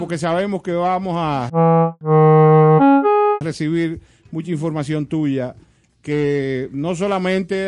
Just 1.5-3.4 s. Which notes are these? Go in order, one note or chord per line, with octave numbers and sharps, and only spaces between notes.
E3
D#3
C#4
G#4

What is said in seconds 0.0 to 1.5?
porque sabemos que vamos a